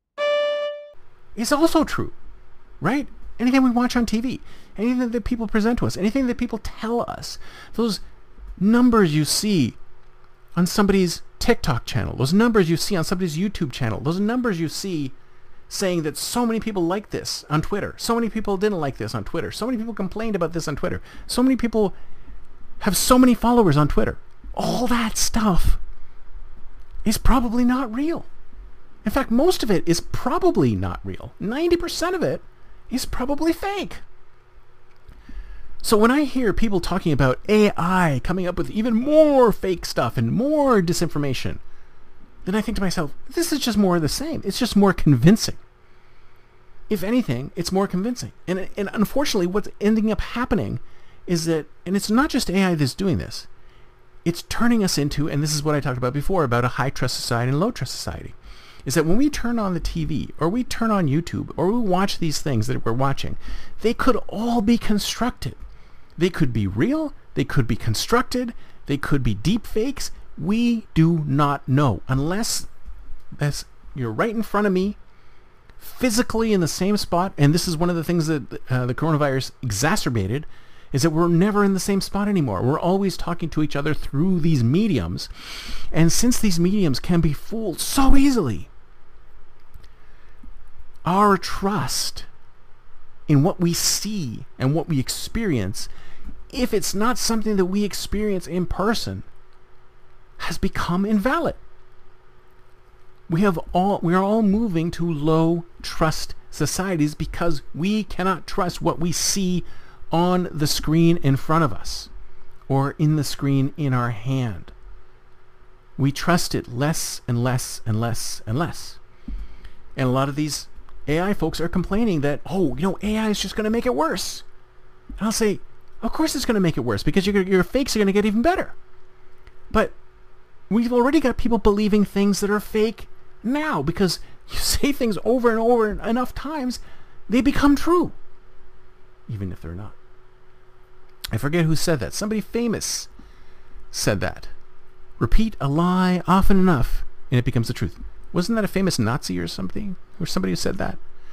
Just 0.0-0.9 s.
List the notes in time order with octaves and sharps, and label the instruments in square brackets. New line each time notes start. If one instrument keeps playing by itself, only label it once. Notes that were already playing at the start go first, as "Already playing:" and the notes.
[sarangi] D5